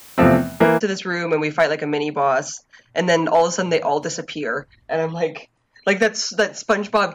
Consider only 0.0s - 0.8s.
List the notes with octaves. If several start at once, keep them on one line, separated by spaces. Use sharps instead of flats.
E2 C3 F3 A3 C4
E3 A#3